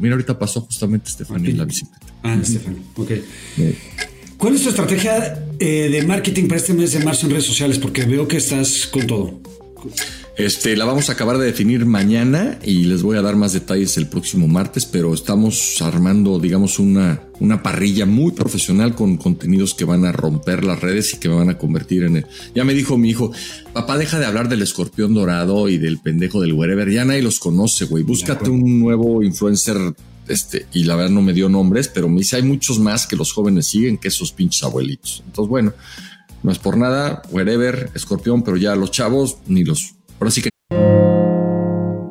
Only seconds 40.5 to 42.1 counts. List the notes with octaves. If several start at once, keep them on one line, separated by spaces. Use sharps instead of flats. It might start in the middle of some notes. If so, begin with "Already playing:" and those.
G#2 F3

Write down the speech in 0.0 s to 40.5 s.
Mira, ahorita pasó justamente Stephanie en la visita. Ah, Stephanie, ok. ¿Cuál es tu estrategia eh, de marketing para este mes de marzo en redes sociales? Porque veo que estás con todo. Este, la vamos a acabar de definir mañana y les voy a dar más detalles el próximo martes, pero estamos armando, digamos, una, una parrilla muy profesional con contenidos que van a romper las redes y que me van a convertir en el. Ya me dijo mi hijo, papá, deja de hablar del escorpión dorado y del pendejo del wherever. Ya nadie los conoce, güey. Búscate un nuevo influencer. Este, y la verdad no me dio nombres, pero me dice hay muchos más que los jóvenes siguen que esos pinches abuelitos. Entonces, bueno, no es por nada, wherever, escorpión, pero ya los chavos ni los Ahora sí que